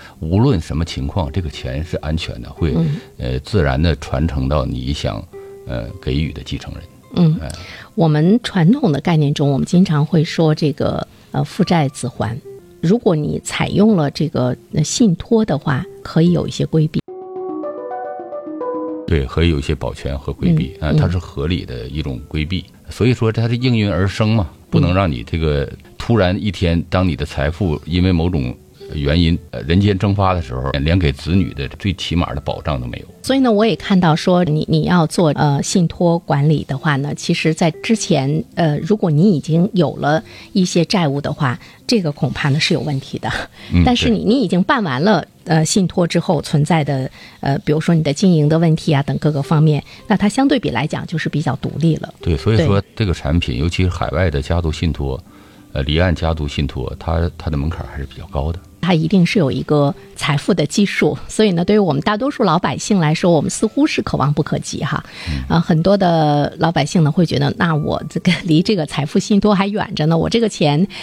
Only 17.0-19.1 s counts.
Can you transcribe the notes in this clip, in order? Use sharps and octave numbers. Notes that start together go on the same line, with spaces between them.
F#4
F#4
F#4
D#4
D5
B4
F#5
D5
F4
D5
D#4
B4
D#4
D#4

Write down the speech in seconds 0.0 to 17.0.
无论什么情况，这个钱是安全的，会嗯呃自然的传承到你想呃给予的继承人。嗯哎，我们传统的概念中，我们经常会说这个呃父债子还。如果你采用了这个呃信托的话，可以有一些规避。